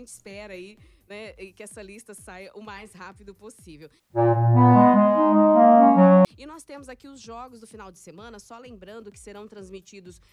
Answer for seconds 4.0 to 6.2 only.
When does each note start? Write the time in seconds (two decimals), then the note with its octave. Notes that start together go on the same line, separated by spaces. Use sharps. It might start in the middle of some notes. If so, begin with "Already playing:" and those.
4.14 A#2
4.33 A#2
4.54 B3
4.74 G#3
4.95 G#3
5.14 D#4
5.34 G#3
5.55 A#3
5.75 C#4
5.96 F#3